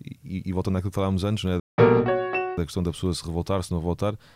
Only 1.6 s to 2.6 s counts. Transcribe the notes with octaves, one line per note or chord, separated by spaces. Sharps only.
A#1 B2 G3 A#3 A4 A#4
F#4 C#5
F#4 E7